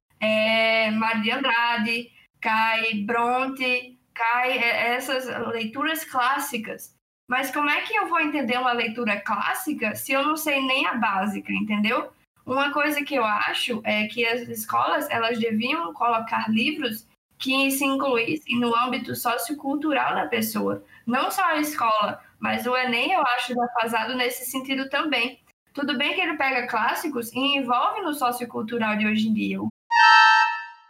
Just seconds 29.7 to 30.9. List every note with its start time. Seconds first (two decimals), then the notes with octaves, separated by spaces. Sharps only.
29.91 A#5
29.95 A5
29.99 G6
30.03 E6